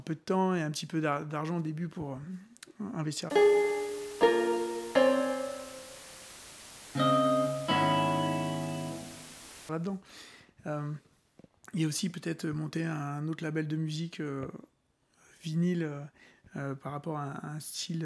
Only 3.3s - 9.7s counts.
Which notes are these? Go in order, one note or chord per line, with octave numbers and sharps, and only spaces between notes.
D4 G#4
A#3 F4 A#4
C4 C#5 D5 G#5
C#3 C4 D#5
G#2 D#3 B3 C#4 E4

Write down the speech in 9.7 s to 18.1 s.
là-dedans. Et aussi peut-être monter un autre label de musique euh, vinyle euh, euh, par rapport à un style,